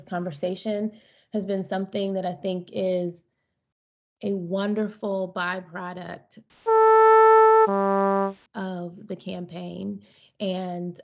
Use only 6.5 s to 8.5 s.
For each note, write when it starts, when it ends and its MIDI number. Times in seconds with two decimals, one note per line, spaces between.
6.69 7.66 69
7.68 8.28 55